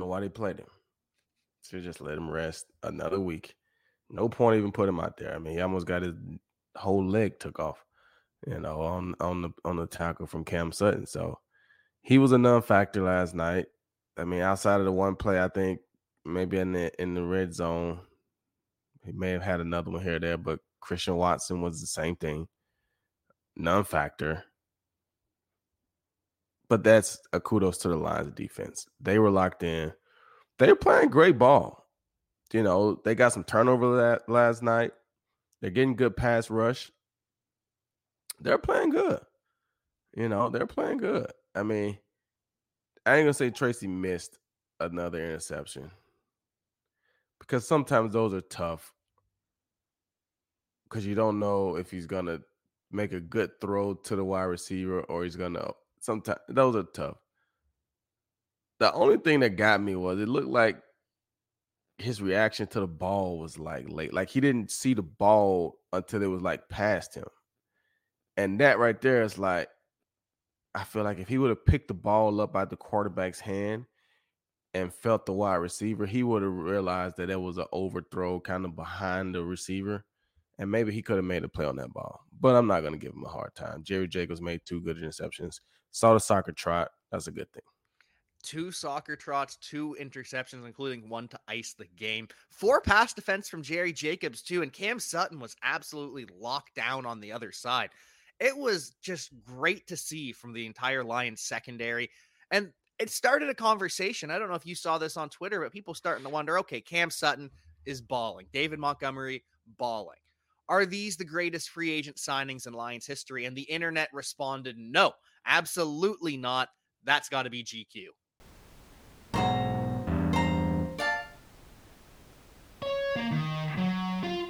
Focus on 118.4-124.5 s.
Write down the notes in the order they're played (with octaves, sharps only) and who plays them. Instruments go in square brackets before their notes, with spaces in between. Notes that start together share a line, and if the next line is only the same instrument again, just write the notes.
[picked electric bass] B1 G#2 [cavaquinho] F#4 C5 A#5
[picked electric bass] E2 G2
[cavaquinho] C5 A#5
D5 F5 A5
[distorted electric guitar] C#5
A#3
D#3
F#3
F4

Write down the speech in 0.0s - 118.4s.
know why they played him. So just let him rest another week. No point even put him out there. I mean, he almost got his whole leg took off, you know, on on the on the tackle from Cam Sutton. So he was a non-factor last night. I mean, outside of the one play, I think maybe in the in the red zone, he may have had another one here or there, but Christian Watson was the same thing, non-factor. But that's a kudos to the Lions defense. They were locked in. They were playing great ball. You know, they got some turnover that last night. They're getting good pass rush. They're playing good. You know, they're playing good. I mean, I ain't gonna say Tracy missed another interception because sometimes those are tough because you don't know if he's gonna make a good throw to the wide receiver or he's gonna sometimes those are tough. The only thing that got me was it looked like his reaction to the ball was like late. Like he didn't see the ball until it was like past him. And that right there is like, I feel like if he would have picked the ball up out the quarterback's hand and felt the wide receiver, he would have realized that it was an overthrow kind of behind the receiver. And maybe he could have made a play on that ball. But I'm not going to give him a hard time. Jerry Jacobs made two good interceptions. Saw the soccer trot. That's a good thing two soccer trots, two interceptions, including one to ice the game. Four pass defense from Jerry Jacobs, too. And Cam Sutton was absolutely locked down on the other side. It was just great to see from the entire Lions secondary. And it started a conversation. I don't know if you saw this on Twitter, but people starting to wonder okay, Cam Sutton is balling, David Montgomery balling. Are these the greatest free agent signings in Lions history? And the internet responded, no, absolutely not. That's got to be GQ.